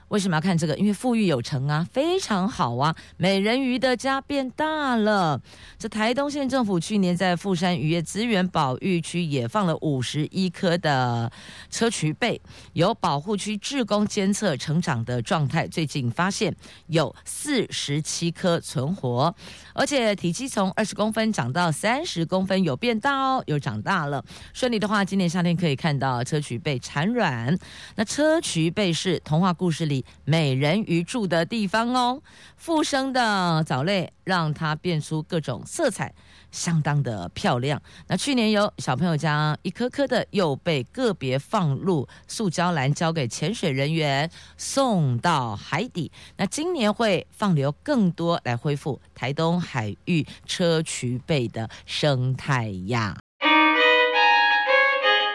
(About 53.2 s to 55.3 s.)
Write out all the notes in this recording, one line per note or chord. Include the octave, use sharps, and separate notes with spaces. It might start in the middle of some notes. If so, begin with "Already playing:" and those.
D#4 D5
B4 D#5
G#5 A#5
C5 C#5
G#4 D#5